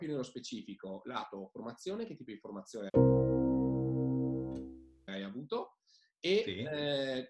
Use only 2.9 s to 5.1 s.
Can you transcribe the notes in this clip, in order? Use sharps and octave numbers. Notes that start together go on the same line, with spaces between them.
C2 A#4 C5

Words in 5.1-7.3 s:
hai avuto e sì. eh,